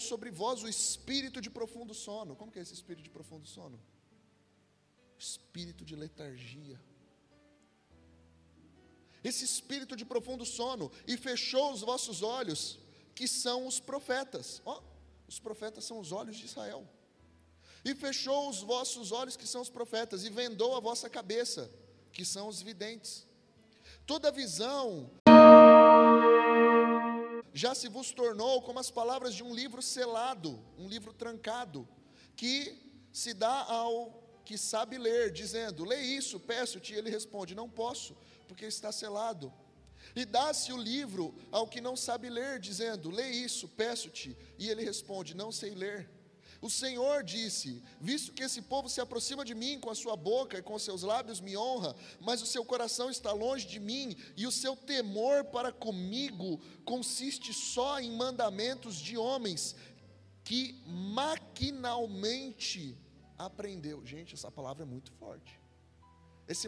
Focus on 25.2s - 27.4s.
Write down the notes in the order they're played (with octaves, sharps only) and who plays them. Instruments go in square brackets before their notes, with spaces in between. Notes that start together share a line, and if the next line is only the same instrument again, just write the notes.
[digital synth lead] A#3 [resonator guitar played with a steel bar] D#4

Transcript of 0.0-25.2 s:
sobre vós o espírito de profundo sono. Como que é esse espírito de profundo sono? Espírito de letargia esse espírito de profundo sono, e fechou os vossos olhos, que são os profetas. Ó, oh, os profetas são os olhos de Israel. E fechou os vossos olhos, que são os profetas, e vendou a vossa cabeça, que são os videntes. Toda visão